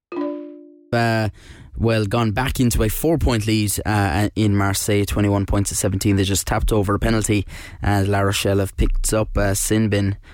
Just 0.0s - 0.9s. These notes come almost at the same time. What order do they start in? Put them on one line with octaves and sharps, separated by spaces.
F4 D4 D5